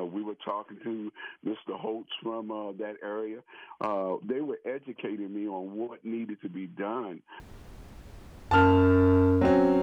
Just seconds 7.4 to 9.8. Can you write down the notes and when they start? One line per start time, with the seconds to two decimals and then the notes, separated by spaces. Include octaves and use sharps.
8.51 F#2 A5 F6
9.41 F#3 C4 C#4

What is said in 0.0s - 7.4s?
we were talking to Mr. Holtz from uh, that area. Uh, they were educating me on what needed to be done